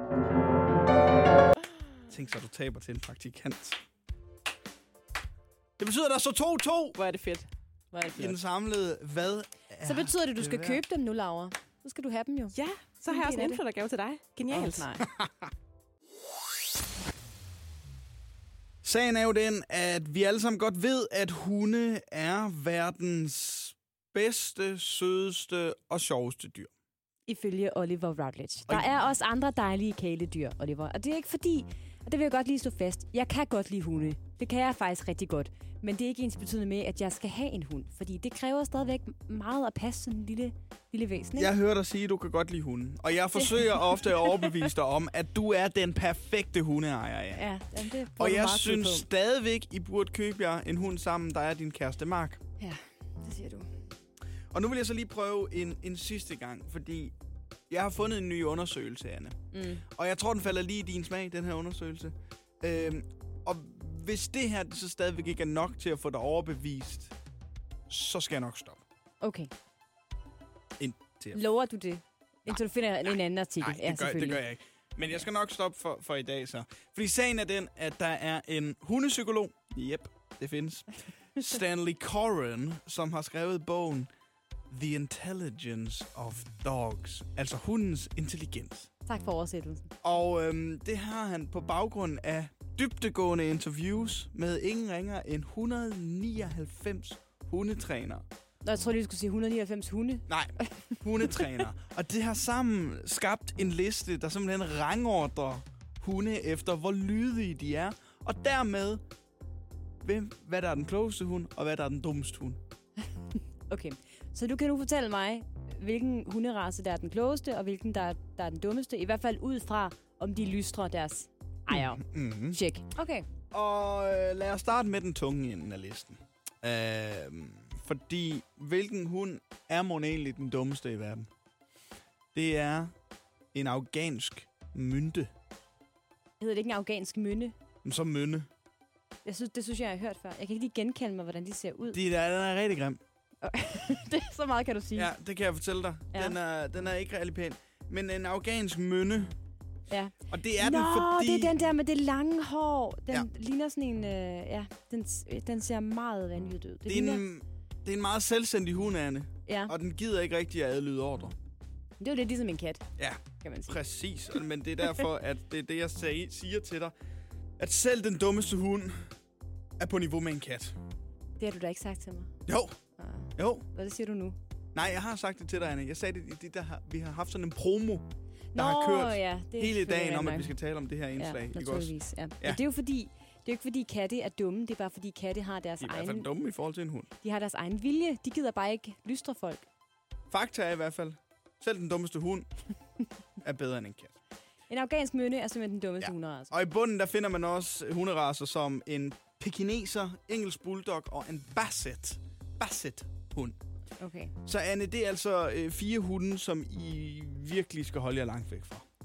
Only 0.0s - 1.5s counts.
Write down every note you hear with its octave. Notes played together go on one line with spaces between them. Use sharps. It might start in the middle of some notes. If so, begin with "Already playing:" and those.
Already playing: B1
F1
F2
F1
F3
F1 D5 F#5
F1 D5 F#5
F3 C#5 F5
C#5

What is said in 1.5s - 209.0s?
Tænk så, du taber til en praktikant. Det betyder, at der står 2-2 Hvor er det fedt. Hvor er det i den samlede. Hvad er Så betyder det, at du skal værd? købe dem nu, Laura. Så skal du have dem jo. Ja, så har En jeg også en indflyttergave til dig. Genialt. Åh, nej. Sagen er jo den, at vi alle sammen godt ved, at hunde er verdens bedste, sødeste og sjoveste dyr. Ifølge Oliver Routledge. Der er også andre dejlige kæledyr, Oliver. Og det er ikke fordi, og det vil jeg godt lige stå fast, jeg kan godt lide hunde. Det kan jeg faktisk rigtig godt. Men det er ikke ens betydende med, at jeg skal have en hund. Fordi det kræver stadigvæk meget at passe sådan en lille, lille væsen. Ikke? Jeg hører dig sige, at du kan godt lide hunden. Og jeg forsøger ofte at overbevise dig om, at du er den perfekte hundeejer. Ja. Ja, jamen, det Og jeg synes på. stadigvæk, I burde købe jer en hund sammen, der er din kæreste Mark. Ja, det siger du. Og nu vil jeg så lige prøve en, en sidste gang, fordi jeg har fundet en ny undersøgelse, Anne. Mm. Og jeg tror, den falder lige i din smag, den her undersøgelse. Øhm, og hvis det her så stadigvæk ikke er nok til at få dig overbevist, så skal jeg nok stoppe. Okay. Indtil jeg... Lover du det? Indtil du finder en anden artikel. Nej, det, gør, det gør jeg ikke. Men jeg skal nok stoppe for, for i dag så. Fordi sagen er den, at der er en hundepsykolog. Yep, det findes. Stanley Coren, som har skrevet bogen The Intelligence of Dogs. Altså hundens intelligens. Tak for oversættelsen. Og øhm, det har han på baggrund af dybtegående interviews med ingen ringer end 199 hundetrænere. Nå, jeg tror lige, du skulle sige 199 hunde. Nej, hundetrænere. og det har sammen skabt en liste, der simpelthen rangordrer hunde efter, hvor lydige de er. Og dermed, hvem, hvad der er den klogeste hund, og hvad der er den dummeste hund. Okay, så du kan nu fortælle mig, hvilken hunderace der er den klogeste, og hvilken der, der er den dummeste. I hvert fald ud fra, om de lystrer deres ejer. Mm-hmm. Check. Okay. Og øh, lad os starte med den tunge ende af listen. Øh, fordi, hvilken hund er mon egentlig den dummeste i verden? Det er en afghansk mynte. Hedder det ikke en afghansk mynde? Som mynde. Jeg synes, det synes jeg, jeg har hørt før. Jeg kan ikke lige genkalde mig, hvordan de ser ud. De der, den er rigtig grim. det så meget kan du sige. Ja, det kan jeg fortælle dig. Ja. Den, er, den er ikke rigtig pæn. Men en afghansk mynde. ja. Og det er Nå, den, fordi... det er den der med det lange hår. Den Ja. ligner sådan en... Øh, ja, den, den ser meget vanvittigt ud. Det, det, er ligner, en, det er en meget selvstændig hund, Anne. Ja, Og den gider ikke rigtig at adlyde ordre. det er jo lidt ligesom en kat, Ja, kan man sige. præcis. Men det er derfor, at det er det, jeg sag- siger til dig. At selv den dummeste hund er på niveau med en kat. Det har du da ikke sagt til mig. Jo, Ah, jo. Hvad siger du nu? Nej, jeg har sagt det til dig, Anne. Jeg sagde det, det der, har- vi har haft sådan en promo der har kørt ja, det hele dagen om, at vi skal tale om det her indslag. Ja, naturligvis. Ja. Ja. Ja. det er jo fordi, det er jo ikke fordi katte er dumme, det er bare fordi katte har deres De er i hvert egen, fald dumme i forhold til en hund. de har deres egen vilje. De gider bare ikke lystre folk. Fakta er i hvert fald, selv den dummeste hund er bedre end en kat. En afghansk mønne er simpelthen den dummeste Ja. ja. hunderace. Og i bunden, der finder man også hunderaser som en pekineser, engelsk bulldog og en basset. Basset hund. Okay. Så Anne, det er altså øh, fire hunde, som I virkelig skal holde jer langt væk fra.